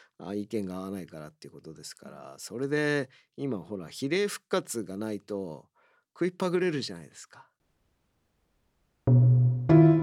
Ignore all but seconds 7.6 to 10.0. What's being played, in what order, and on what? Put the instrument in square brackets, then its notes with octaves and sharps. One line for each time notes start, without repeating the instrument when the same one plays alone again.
[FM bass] B2
[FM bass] D#3 [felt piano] E4 F4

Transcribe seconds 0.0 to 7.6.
意見が合わないからっていうことですからそれで今ほら比例復活がないと食いっぱぐれるじゃないですか。